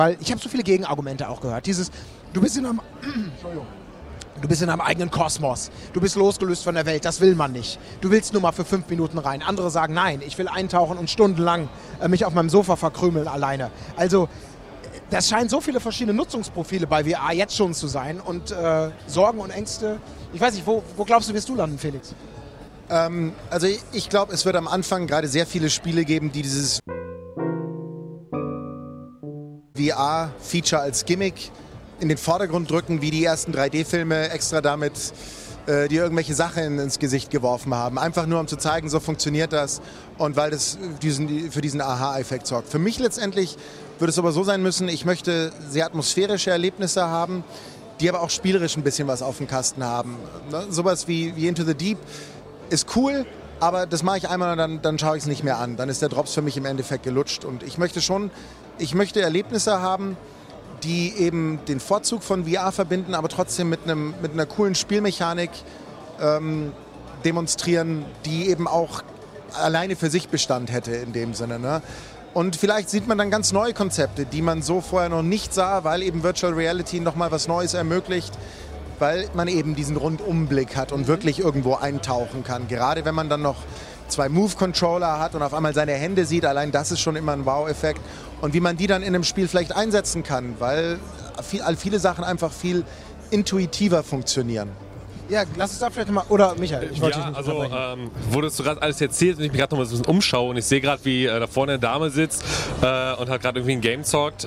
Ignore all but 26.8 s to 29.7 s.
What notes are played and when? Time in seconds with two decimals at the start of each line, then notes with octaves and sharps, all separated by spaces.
26.87 F2 B4 C5
27.37 C#3 E3 F4 F#4 A#4 C5
28.32 F2 D3 B3 C#5 D6 D#6
29.23 D3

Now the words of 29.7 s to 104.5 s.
VR-Feature als Gimmick in den Vordergrund drücken, wie die ersten 3D-Filme extra damit, äh, die irgendwelche Sachen ins Gesicht geworfen haben. Einfach nur, um zu zeigen, so funktioniert das und weil das diesen, für diesen Aha-Effekt sorgt. Für mich letztendlich wird es aber so sein müssen, ich möchte sehr atmosphärische Erlebnisse haben, die aber auch spielerisch ein bisschen was auf dem Kasten haben. Ne? Sowas wie, wie Into the Deep ist cool, aber das mache ich einmal und dann, dann schaue ich es nicht mehr an. Dann ist der Drops für mich im Endeffekt gelutscht. Und ich möchte schon, ich möchte Erlebnisse haben, die eben den Vorzug von VR verbinden, aber trotzdem mit, einem, mit einer coolen Spielmechanik ähm, demonstrieren, die eben auch alleine für sich Bestand hätte in dem Sinne. Ne? Und vielleicht sieht man dann ganz neue Konzepte, die man so vorher noch nicht sah, weil eben Virtual Reality nochmal was Neues ermöglicht, weil man eben diesen Rundumblick hat und wirklich irgendwo eintauchen kann. Gerade wenn man dann noch zwei Move-Controller hat und auf einmal seine Hände sieht, allein das ist schon immer ein Wow-Effekt. Und wie man die dann in einem Spiel vielleicht einsetzen kann, weil viel, viele Sachen einfach viel intuitiver funktionieren. Ja, lass es da vielleicht mal. Oder Michael, ich wollte dich Ja, nicht also ähm, wurde du gerade alles erzählt und ich mich gerade noch mal so ein bisschen umschaue und ich sehe gerade, wie äh, da vorne eine Dame sitzt äh, und hat gerade irgendwie ein Game zockt.